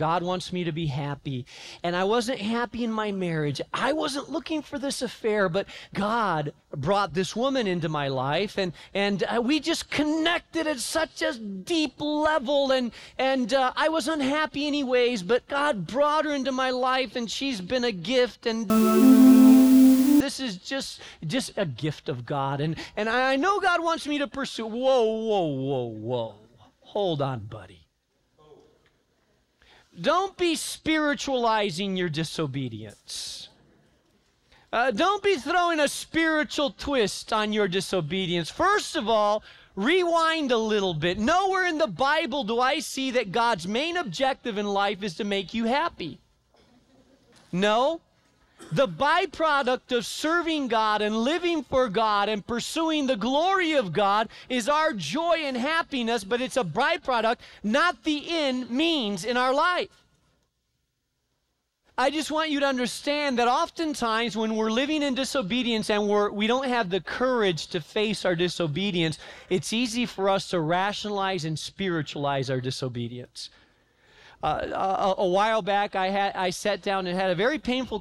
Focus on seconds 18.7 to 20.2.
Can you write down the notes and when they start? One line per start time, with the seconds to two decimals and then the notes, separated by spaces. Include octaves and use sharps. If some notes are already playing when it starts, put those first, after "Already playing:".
Already playing: A3
18.81 F#4
18.98 C4
19.16 C4
19.34 C4
19.69 C4
19.97 C4
20.03 D4